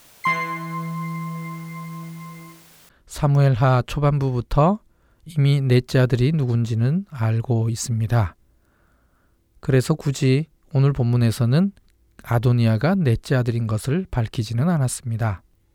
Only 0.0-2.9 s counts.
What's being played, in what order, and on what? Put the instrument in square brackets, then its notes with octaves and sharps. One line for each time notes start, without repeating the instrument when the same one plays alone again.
[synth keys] E3 C6 C7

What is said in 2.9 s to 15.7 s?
사무엘 하 초반부부터 이미 넷째 아들이 누군지는 알고 있습니다. 그래서 굳이 오늘 본문에서는 아도니아가 넷째 아들인 것을 밝히지는 않았습니다.